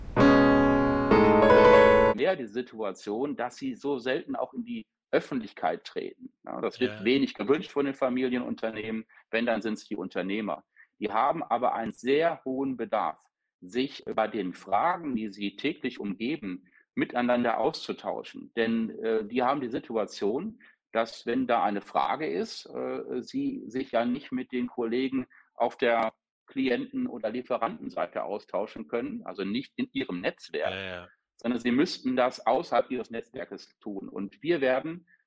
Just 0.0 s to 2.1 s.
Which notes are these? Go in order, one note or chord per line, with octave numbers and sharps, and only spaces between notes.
B2 G#3 C#4
A2 G#3 D#4 A4
C#5
B4
A4
B4
C#5